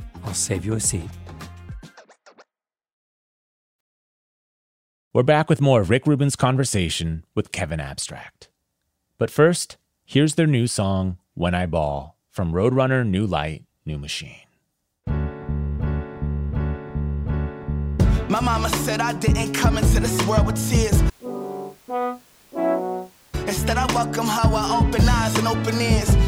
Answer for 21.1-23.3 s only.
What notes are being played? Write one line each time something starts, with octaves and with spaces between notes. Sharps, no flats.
F#2 D3 G3 B3
B3
B2 F#3 C#4 E4